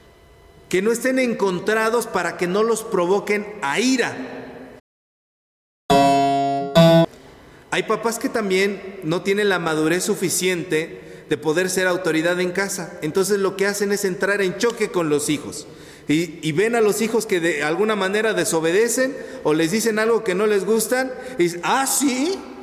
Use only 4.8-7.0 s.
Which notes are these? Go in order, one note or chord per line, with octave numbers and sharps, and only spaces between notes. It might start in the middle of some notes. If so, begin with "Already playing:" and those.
C#3
E3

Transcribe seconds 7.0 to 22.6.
Hay papás que también no tienen la madurez suficiente de poder ser autoridad en casa. Entonces lo que hacen es entrar en choque con los hijos. Y, ven a los hijos que de alguna manera desobedecen o les dicen algo que no les gustan. Y dicen, ah, sí,